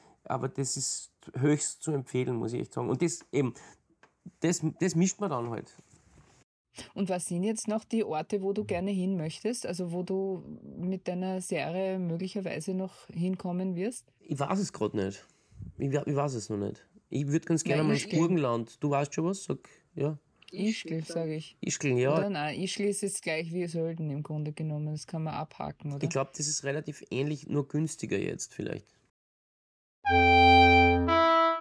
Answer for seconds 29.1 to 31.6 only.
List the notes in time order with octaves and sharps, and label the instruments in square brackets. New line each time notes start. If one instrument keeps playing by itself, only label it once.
[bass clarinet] F2 [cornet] G5
[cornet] E4